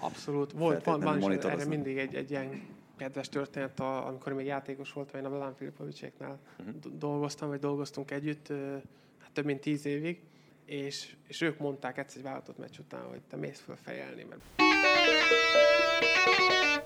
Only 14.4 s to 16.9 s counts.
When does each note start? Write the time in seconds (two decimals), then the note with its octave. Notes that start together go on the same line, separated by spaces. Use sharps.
14.59 D#4 F#4
14.71 G4
14.83 F#4 D5
14.95 F4
15.04 E4
15.07 D#4 A#4
15.21 E4
15.31 A#4
15.55 D5
15.79 F4
16.02 E4 A#4
16.15 F#4
16.26 F#4 A#4
16.32 G4
16.39 F#4
16.50 F#4 D#5
16.62 D4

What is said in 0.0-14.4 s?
Abszolút. Volt, van, van erre mindig egy, egy ilyen kedves történet, a, amikor még játékos voltam, én a Velán Filippovicséknál uh-huh. dolgoztam, vagy dolgoztunk együtt, hát több mint tíz évig, és, és ők mondták egyszer egy vállalatot meccs után, hogy te mész föl fejelni, mert